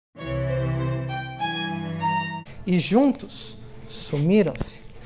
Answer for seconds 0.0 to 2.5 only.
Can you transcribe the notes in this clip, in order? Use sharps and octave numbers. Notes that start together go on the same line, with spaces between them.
C2 C3 E3 C#5
C5
C5
G5
G2 E3 G#5
A#5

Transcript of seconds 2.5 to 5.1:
e juntos sumiram-se.